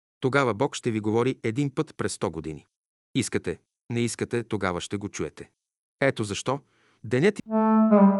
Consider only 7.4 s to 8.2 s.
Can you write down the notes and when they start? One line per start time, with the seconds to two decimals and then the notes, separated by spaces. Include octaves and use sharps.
7.49 A3
7.91 G#3
7.99 G3